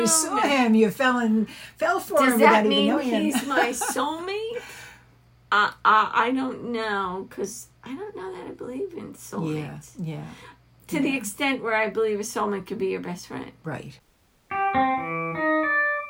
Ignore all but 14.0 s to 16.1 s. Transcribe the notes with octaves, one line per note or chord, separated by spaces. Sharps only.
G4
C4
E3
D#4
D5